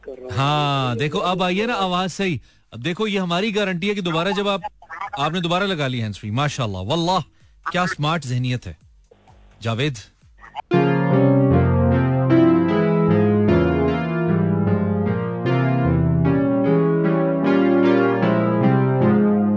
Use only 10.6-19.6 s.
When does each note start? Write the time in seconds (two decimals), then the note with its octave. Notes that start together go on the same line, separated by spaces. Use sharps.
10.71 C#3 F3 A#3 F4
11.10 C3 G3 C#4
11.50 F2 C3 F3 A#3
11.91 C3 F3 C4
12.29 G2 F3 C4 E4
12.68 E3 G#3 E4
13.08 G#2 F3 G#3
13.48 E2 C#3 E3 A#3 F4
13.88 E3 A#3 F4
14.27 G#2 E3 G3
14.66 G2 F3 G#3
15.06 A#2 F3 A#3
15.45 C3 E3 A#3 F4
15.85 E2 C3 E3
16.25 A#2 G3 C#4
16.64 E3 G#3 C#4
17.04 E3 G3 C#4
17.43 A#2 G3 C#4 F4
17.82 A#2 G3 A#3 C#4 F4
18.22 A#2 F3 G#3 E4
18.61 C3 G3 C4
19.00 G#2 F3 G#3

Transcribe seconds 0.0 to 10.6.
हूँ। देखो अब आइए ना आवाज़ सही। अब देखो ये हमारी गारंटी है कि दोबारा जब आप आपने दोबारा लगा ली हैंड्स फ्री माशाल्लाह वल्लाह क्या स्मार्ट जहनियत है। जावेद?